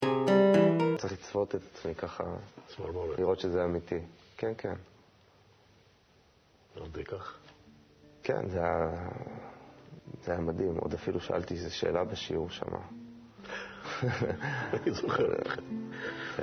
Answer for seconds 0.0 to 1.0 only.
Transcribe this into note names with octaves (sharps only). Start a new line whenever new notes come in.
C3 G#4
G3
E3
A#4